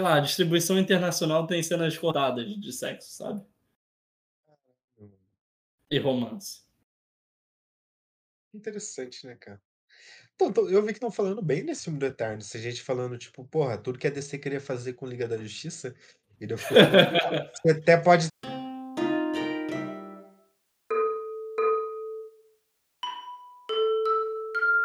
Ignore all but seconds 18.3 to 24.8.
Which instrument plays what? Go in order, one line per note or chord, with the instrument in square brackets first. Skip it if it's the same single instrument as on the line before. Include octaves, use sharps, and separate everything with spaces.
[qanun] C4
D#4 F4
A#4 G5 A#5 B5
G3 E5
[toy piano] A4
A4
[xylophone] B5
A4
E6
F6